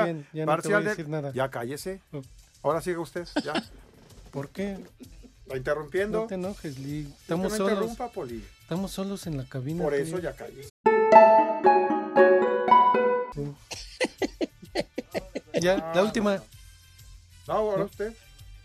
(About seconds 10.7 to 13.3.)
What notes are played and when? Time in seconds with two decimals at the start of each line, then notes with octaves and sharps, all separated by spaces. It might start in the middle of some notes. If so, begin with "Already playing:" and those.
10.86 A4
11.12 E5 A5
11.38 D#4
11.64 F#4 C#5 G#5
11.90 D#4
12.16 F#4 C#5 G#5
12.42 B4
12.68 F#5 B5
12.94 B4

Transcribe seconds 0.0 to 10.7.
bien, ya no te voy a de- decir nada. Ya cállese. Ahora siga usted. Ya. ¿Por qué? ¿La interrumpiendo? No te enojes. Que Estamos no solos. interrumpa, Poli. Estamos solos en la cabina. Por eso ya cállese.